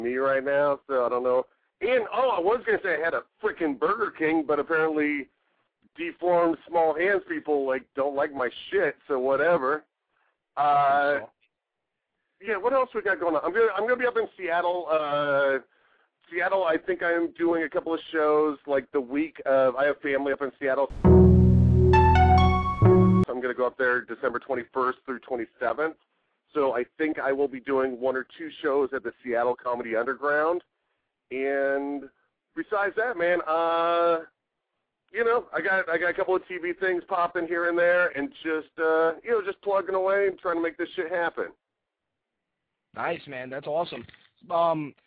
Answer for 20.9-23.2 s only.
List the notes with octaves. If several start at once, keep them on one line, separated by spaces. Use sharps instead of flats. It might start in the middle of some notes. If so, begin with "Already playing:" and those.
E2 B2 F#3
A5
F#5
C#6
A2 F#3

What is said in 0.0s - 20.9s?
me right now. So I don't know. And oh, I was gonna say I had a freaking Burger King, but apparently deformed small hands people like don't like my shit. So whatever. Uh, yeah. What else we got going on? I'm gonna I'm gonna be up in Seattle. Uh, Seattle, I think I am doing a couple of shows like the week of. I have family up in Seattle,